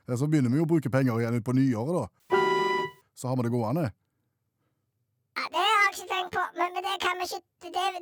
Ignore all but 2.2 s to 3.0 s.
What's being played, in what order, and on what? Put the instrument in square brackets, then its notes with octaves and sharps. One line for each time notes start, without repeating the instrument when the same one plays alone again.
[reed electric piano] F#4 G4 F6 [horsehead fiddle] B5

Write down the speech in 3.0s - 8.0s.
Så har vi det gående. Ja, Det har jeg ikke tenkt på, men, men det kan vi ikke Det, det,